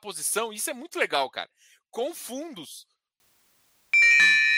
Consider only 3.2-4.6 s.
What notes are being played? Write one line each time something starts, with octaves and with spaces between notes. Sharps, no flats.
D7
A#6
D#7
A6